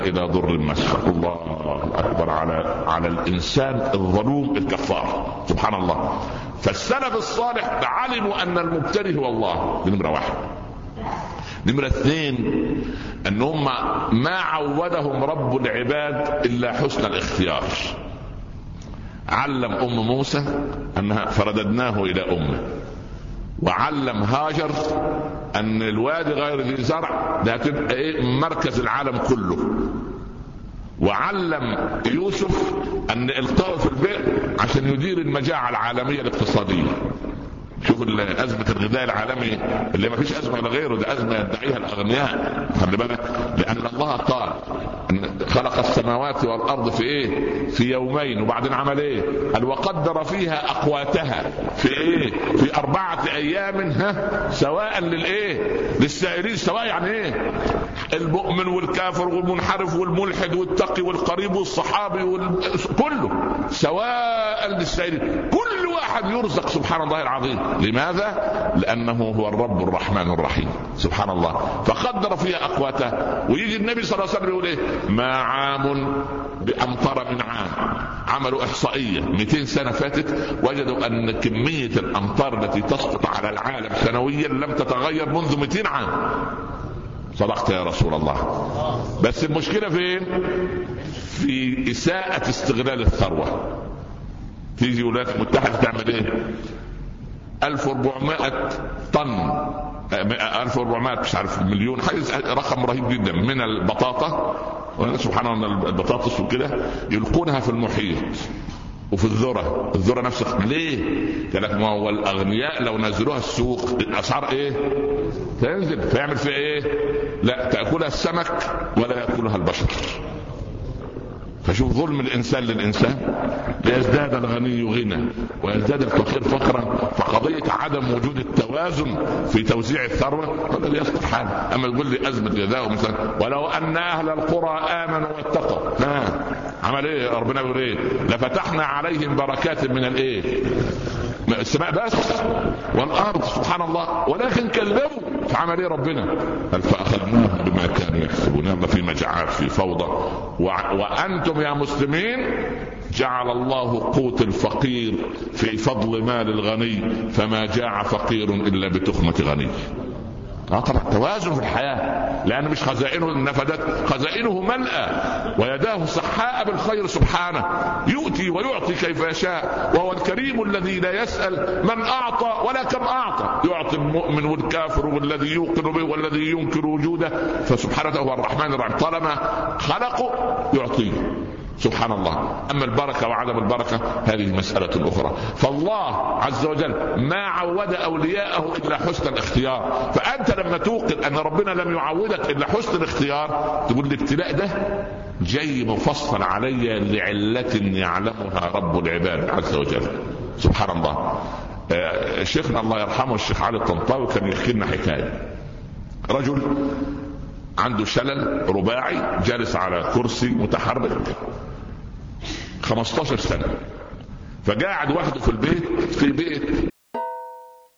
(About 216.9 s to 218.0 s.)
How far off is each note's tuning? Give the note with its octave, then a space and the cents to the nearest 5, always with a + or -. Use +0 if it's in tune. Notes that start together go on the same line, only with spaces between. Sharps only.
B4 +30 E5 +0 A#5 +0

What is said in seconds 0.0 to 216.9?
إلى ضر مسه الله أكبر على على الإنسان الظلوم الكفار. سبحان الله. فالسلف الصالح علموا أن المبتلي هو الله. نمرة واحد. نمرة اثنين أن هم ما عودهم رب العباد إلا حسن الاختيار. علم أم موسى أنها فرددناه إلى أمه. وعلم هاجر أن الوادي غير ذي زرع ده هتبقى إيه؟ مركز العالم كله. وعلم يوسف أن القاه في البئر عشان يدير المجاعة العالمية الاقتصادية. شوف أزمة الغذاء العالمي اللي ما فيش أزمة ولا غيره ده أزمة يدعيها الأغنياء خلي بالك لأن الله قال إن خلق السماوات والأرض في إيه؟ في يومين وبعدين عمل إيه؟ قال وقدر فيها أقواتها في إيه؟ في أربعة أيام ها سواء للإيه؟ للسائرين سواء يعني إيه؟ المؤمن والكافر والمنحرف والملحد والتقي والقريب والصحابي وال... كله سواء للسائرين كل واحد يرزق سبحان الله العظيم لماذا؟ لأنه هو الرب الرحمن الرحيم. سبحان الله. فقدر فيها أقواتها ويجي النبي صلى الله عليه وسلم يقول إيه؟ ما عام بأمطر من عام. عملوا إحصائية. 200 سنة فاتت وجدوا أن كمية الأمطار التي تسقط على العالم سنويا لم تتغير منذ 200 عام. صدقت يا رسول الله. بس المشكلة فين؟ في إساءة استغلال الثروة. تيجي الولايات المتحدة تعمل إيه؟ 1400 طن 1400 مش عارف مليون حاجة رقم رهيب جدا من البطاطا سبحان الله البطاطس وكده يلقونها في المحيط وفي الذرة الذرة نفس ليه؟ قال لك ما هو الأغنياء لو نزلوها السوق الأسعار إيه؟ تنزل فيعمل فيها إيه؟ لا تأكلها السمك ولا يأكلها البشر فشوف ظلم الإنسان للإنسان ليزداد الغني غنى ويزداد الفقير فقرا فقضية عدم وجود التوازن في توزيع الثروة هذا اللي يصلح حاله أما تقول لي أزمة غذاء مثلا ولو أن أهل القرى آمنوا واتقوا. ها عمل إيه؟ ربنا بيقول إيه؟ لفتحنا عليهم بركات من الإيه؟ السماء بس والأرض سبحان الله ولكن كذبوا فعمل إيه ربنا؟ قال فأخذناهم بما كانوا يكسبون. في مجاعات في فوضى. وأنتم يا مسلمين جعل الله قوت الفقير في فضل مال الغني فما جاع فقير إلا بتخمه غني آه طبعا توازن في الحياة لأن مش خزائنه نفدت خزائنه ملأى ويداه صحاء بالخير سبحانه يؤتي ويعطي كيف يشاء وهو الكريم الذي لا يسأل من أعطى ولا كم أعطى يعطي المؤمن والكافر والذي يوقن به والذي ينكر وجوده فسبحانه هو الرحمن الرحيم طالما خلقه يعطيه. سبحان الله. أما البركة وعدم البركة هذه مساله أخرى فالله عز وجل ما عود أولياءه إلا حسن الاختيار. فأنت لما توقن أن ربنا لم يعودك إلا حسن الاختيار تقول الابتلاء ده جاي مفصل علي لعلة يعلمها رب العباد عز وجل. سبحان الله. آه، شيخنا الله يرحمه الشيخ علي الطنطاوي كان يحكي لنا حكاية. رجل عنده شلل رباعي جالس على كرسي متحرك. 15 سنة. فقاعد وحده في البيت في بيت